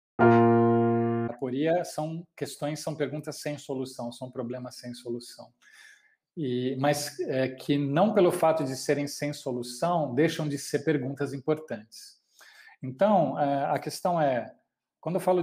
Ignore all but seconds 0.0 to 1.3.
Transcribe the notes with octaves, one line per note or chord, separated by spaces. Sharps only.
A#2 A#3 F4 A#4